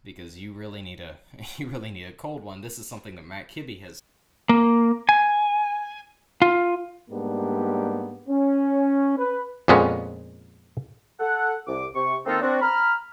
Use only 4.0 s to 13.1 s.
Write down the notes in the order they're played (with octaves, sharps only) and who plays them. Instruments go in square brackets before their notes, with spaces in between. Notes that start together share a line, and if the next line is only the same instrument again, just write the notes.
[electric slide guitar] A#3
G#5
F4
[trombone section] G#2 G3 A#3 B3 D4 G4
C#4
B4
[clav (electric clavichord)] F2 A#2 G#3 B3 C#4
[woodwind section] A4 F#5
C2 D6
C3 C#6
D#3 A#3 C4 D#4 F4 A4
C4 D4 F#4
A#5 B5 F6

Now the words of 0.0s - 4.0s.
because you really need a you really need a cold one. This is something that Matt Kibbe has